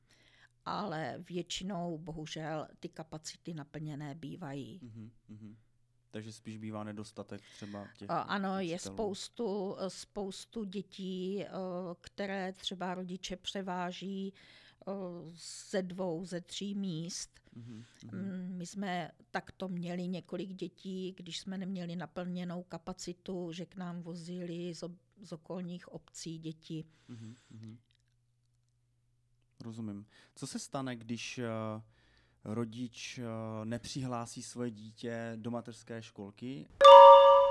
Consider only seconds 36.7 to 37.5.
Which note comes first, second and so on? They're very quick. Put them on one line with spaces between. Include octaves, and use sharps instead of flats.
C#5 D6 A#5 B5